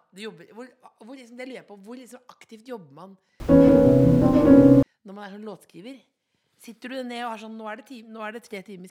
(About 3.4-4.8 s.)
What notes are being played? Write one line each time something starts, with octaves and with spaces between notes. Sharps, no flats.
E2 B3 C#4
D#3 B3 C#4
C3
E2
E2 C4 D4
C4 D4
D#3
B3 C#4
C3